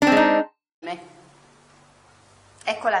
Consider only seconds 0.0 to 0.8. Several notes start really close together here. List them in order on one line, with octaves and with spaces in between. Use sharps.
D4 C4 G#3 D#4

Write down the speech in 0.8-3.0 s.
me. Ecco la